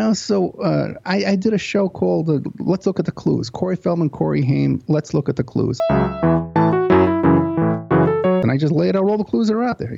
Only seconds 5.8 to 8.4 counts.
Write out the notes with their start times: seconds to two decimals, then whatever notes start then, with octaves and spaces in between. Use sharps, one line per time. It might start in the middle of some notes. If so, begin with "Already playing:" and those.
Already playing: E5
5.89 C#2 C#3 F#3
6.22 E2 E3
6.56 A2 E3 A5
6.73 F#4
6.90 F#2 F#3 E4
7.07 E4
7.23 F#2 C#3 E3 E4
7.57 A2 E3
7.91 F#2 C#3 E3 F#4
8.07 A4
8.24 F#3 C#5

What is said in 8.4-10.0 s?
and I just laid out all the clues that are out there.